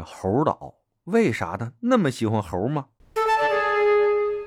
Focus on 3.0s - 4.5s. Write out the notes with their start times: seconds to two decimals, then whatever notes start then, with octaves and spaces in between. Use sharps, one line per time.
3.16 A4
3.27 A5
3.38 D5
3.50 G#4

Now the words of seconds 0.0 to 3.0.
猴岛。为啥呢？那么喜欢猴吗？